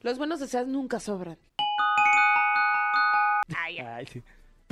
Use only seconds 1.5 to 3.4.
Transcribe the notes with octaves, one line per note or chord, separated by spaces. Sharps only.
G#5 F#7
D#6 F#6
G#5 D#7
C#7
D#6 F#6 D#7
A#5
D#6 F#6
A#5
D#6 F#6
G#5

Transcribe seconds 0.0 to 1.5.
Los buenos deseos nunca sobran.